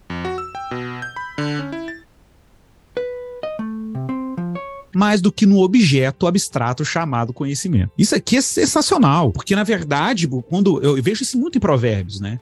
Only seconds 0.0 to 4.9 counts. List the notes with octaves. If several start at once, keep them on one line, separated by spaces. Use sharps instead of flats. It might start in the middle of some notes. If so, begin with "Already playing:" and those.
F2
F#4
E6
G5
B2
G6
B5
D3
C#4
E4
A6
B4
D#5
A3
C3
C4
F3
C#5